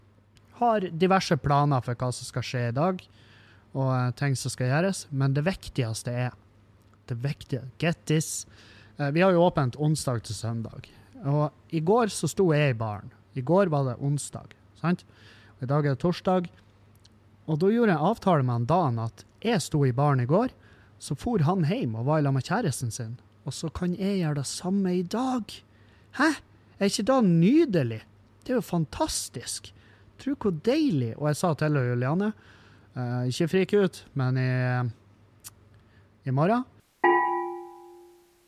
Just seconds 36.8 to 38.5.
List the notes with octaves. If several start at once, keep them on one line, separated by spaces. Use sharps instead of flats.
F4 G5 G#5 B5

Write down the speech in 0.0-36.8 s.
har diverse planer for hva som skal skje i dag, og eh, ting som skal gjøres. Men det viktigste er Det viktige Get this. Vi har jo åpent onsdag til søndag. Og i går så sto jeg i baren. I går var det onsdag, sant? I dag er det torsdag. Og da gjorde jeg avtale med han Dan at jeg sto i baren i går, så for han hjem og var lag med kjæresten sin. Og så kan jeg gjøre det samme i dag. Hæ? Er ikke det nydelig? Det er jo fantastisk. Tro hvor deilig. Og jeg sa til Juliane, uh, ikke frik ut, men i, i morgen